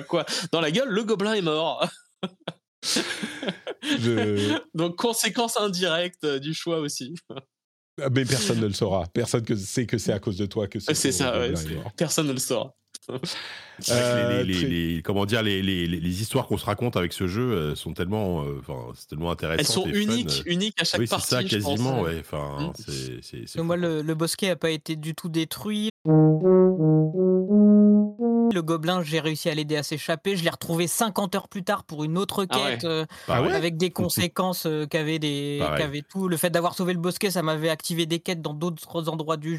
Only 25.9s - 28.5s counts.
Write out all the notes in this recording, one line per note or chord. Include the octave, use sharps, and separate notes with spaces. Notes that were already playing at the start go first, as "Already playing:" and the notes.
D#3
F#3
D#3
F#3
G#3
A#3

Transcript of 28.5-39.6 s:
Le gobelin, j'ai réussi à l'aider à s'échapper. Je l'ai retrouvé 50 heures plus tard pour une autre Ah ouais. quête euh, Pareil. avec des conséquences euh, qu'avait des, qu'avait tout. Le fait d'avoir sauvé le bosquet, ça m'avait activé des quêtes dans d'autres endroits du